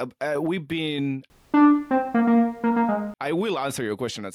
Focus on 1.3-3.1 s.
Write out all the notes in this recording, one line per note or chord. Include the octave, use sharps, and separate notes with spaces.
D4
C4
A#3
A#3
A#3
A#3
G#3